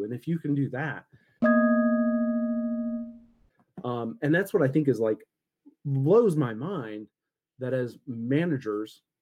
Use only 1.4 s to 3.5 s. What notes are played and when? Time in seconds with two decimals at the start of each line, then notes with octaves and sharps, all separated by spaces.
1.42 A#3 B3 D#5 D#6 G#6